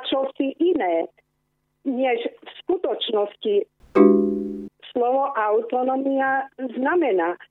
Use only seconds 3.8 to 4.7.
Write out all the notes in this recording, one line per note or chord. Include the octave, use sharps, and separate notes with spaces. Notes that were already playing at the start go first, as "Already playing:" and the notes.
G#3 D4 E4 F#4 G4 B4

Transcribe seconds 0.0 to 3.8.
čosi iné, než v skutočnosti